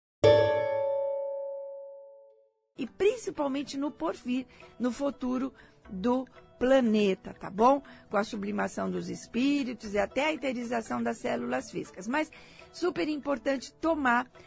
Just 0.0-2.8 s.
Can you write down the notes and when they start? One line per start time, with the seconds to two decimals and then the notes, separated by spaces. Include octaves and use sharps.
0.24 A4 C#5 D5